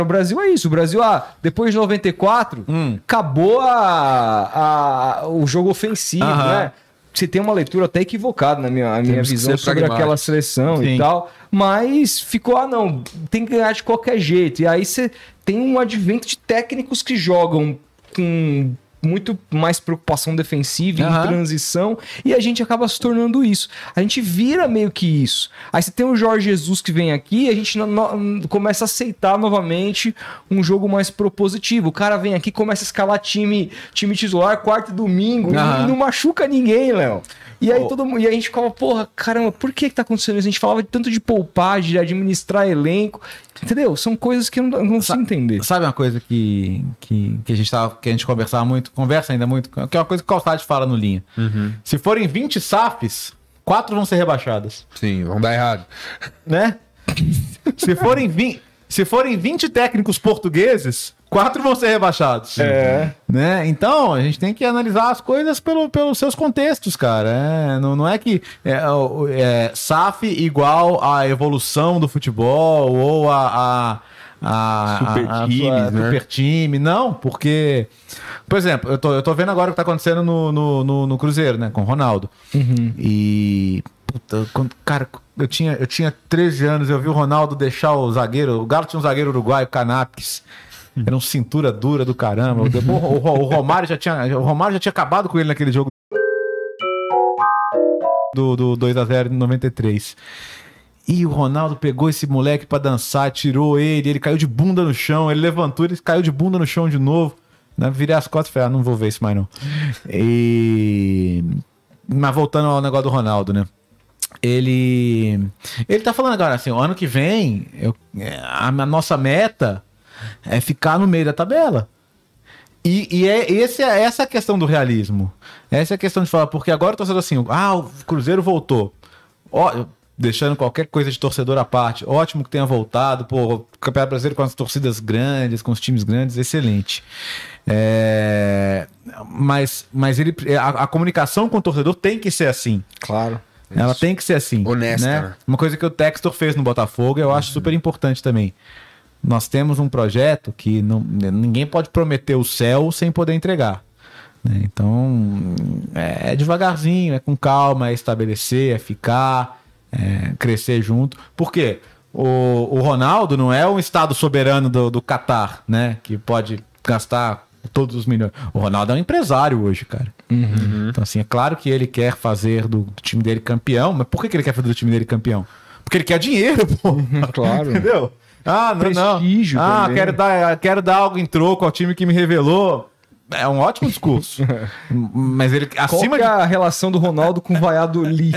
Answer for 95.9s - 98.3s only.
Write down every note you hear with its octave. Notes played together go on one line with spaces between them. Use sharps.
G#4 A4 C5 G6
F#4 C#5 E6 D7 F#7
F#4 B4 C5 F#5 G#5 A#5
G#5 A#5 C6 D6 D#6 G6
D#4 F4 B4 D5 D#5
C#5 E5 F5 B5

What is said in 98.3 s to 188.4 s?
do, do 2x0 em 93. E o Ronaldo pegou esse moleque para dançar, tirou ele, ele caiu de bunda no chão, ele levantou, ele caiu de bunda no chão de novo. Né? Virei as costas e falei, ah, não vou ver isso mais não. E... Mas voltando ao negócio do Ronaldo, né? ele ele tá falando agora assim, o ano que vem eu, a, nossa meta é ficar no meio da tabela. E, e é esse, é essa a questão do realismo. Essa é a questão de falar, porque agora eu tô sendo assim, ah, o Cruzeiro voltou. Ó, deixando qualquer coisa de torcedor à parte, ótimo que tenha voltado, pô, Campeonato Brasileiro com as torcidas grandes, com os times grandes, excelente. É, mas mas ele, a, a comunicação com o torcedor tem que ser assim. Claro. Ela tem que ser assim. Honesta. Né? né? Uma coisa que o Textor fez no Botafogo, eu acho uhum. super importante também. Nós temos um projeto que não, ninguém pode prometer o céu sem poder entregar. Né? Então, é, é, devagarzinho, é com calma, é estabelecer, é ficar, é crescer junto. Por quê? O, o Ronaldo não é um estado soberano do, do Catar, né? Que pode gastar todos os milhões. O Ronaldo é um empresário hoje, cara. Uhum. Então, assim, é claro que ele quer fazer do, do, time dele campeão, mas por que, que ele quer fazer do time dele campeão? Porque ele quer dinheiro, pô. Uhum, claro. Entendeu? Ah, não, Prestígio não. Ah, quero dar, quero dar algo em troco ao time que me revelou. É um ótimo discurso. mas ele acima Qual é a relação do Ronaldo com o Valladolid?